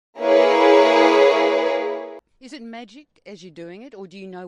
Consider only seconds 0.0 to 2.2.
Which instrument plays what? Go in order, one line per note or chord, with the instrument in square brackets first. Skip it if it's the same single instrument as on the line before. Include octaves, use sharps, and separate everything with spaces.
[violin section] A#3 E4 G#4 B4 C#5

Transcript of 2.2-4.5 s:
Is it magic as you're doing it or do you know